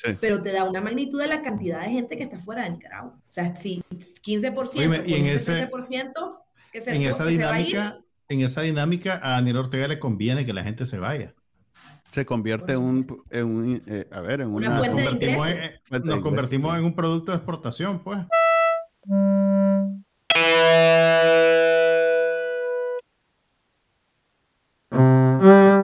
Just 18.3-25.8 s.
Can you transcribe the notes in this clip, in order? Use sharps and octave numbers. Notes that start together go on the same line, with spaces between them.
E5
G3
B4 E5
C3
G3